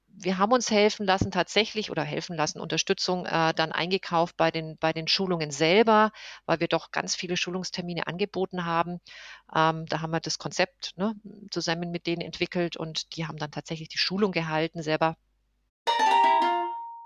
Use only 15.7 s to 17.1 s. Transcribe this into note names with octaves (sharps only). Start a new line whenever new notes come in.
D5 A#5
A5
G4 A#5
E4
F4